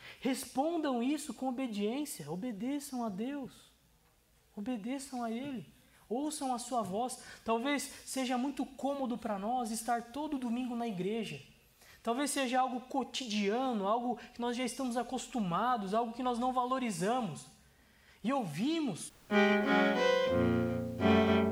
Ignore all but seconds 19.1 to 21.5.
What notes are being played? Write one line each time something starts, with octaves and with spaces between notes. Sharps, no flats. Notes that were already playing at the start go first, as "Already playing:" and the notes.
G#3 G4
F#3 G#3 C#4
B4 C5
F2 A#2
F#2 G3 A3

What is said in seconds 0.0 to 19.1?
respondam isso com obediência, obedeçam a Deus, obedeçam a Ele. ouçam a sua voz. Talvez seja muito cômodo para nós estar todo domingo na igreja. Talvez seja algo cotidiano, algo que nós já estamos acostumados, algo que nós não valorizamos. E ouvimos